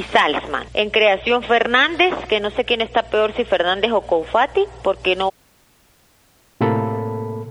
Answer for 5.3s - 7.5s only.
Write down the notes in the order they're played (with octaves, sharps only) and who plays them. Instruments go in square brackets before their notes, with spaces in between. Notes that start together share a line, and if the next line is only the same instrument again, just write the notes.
[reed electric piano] A2 C3 A#3 A4 B5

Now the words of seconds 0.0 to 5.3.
Salzman. En creación Fernández, que no sé quién está peor, si Fernández o Koufati, porque no